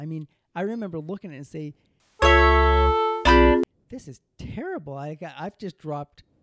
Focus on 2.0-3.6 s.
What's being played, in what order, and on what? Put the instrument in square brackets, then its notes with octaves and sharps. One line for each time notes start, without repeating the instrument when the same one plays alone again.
[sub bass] C#2 [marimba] F4 [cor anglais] A4 [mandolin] C#5 E5
[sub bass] B1 [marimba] C4 F4 G#4 [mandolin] D4 B5 G6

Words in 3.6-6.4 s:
this is terrible. I got, I've just dropped